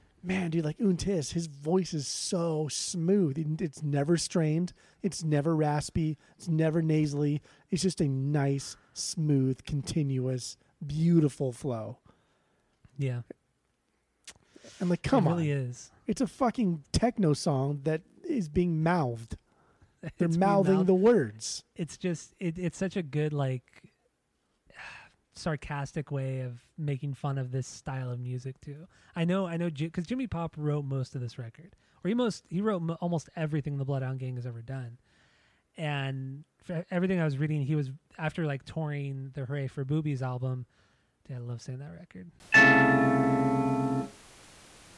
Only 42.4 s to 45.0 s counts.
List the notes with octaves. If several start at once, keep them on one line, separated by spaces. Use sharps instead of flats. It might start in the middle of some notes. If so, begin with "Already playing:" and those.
C2 C#3 A3 A5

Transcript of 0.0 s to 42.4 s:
man, dude, like Untis, his voice is so smooth. It's never strained. It's never raspy. It's never nasally. It's just a nice, smooth, continuous, beautiful flow. Yeah, And like, come it on, really is. it's a fucking techno song that is being mouthed. They're It's mouthing mouthed. the words. It's just it, it's such a good like sarcastic way of making fun of this style of music too. I know, I know, because Jimmy Pop wrote most of this record, or he most he wrote mo- almost everything the Bloodhound Gang has ever done. And for everything I was reading, he was after like touring the Hooray for Boobies album. Dude, I love saying that record.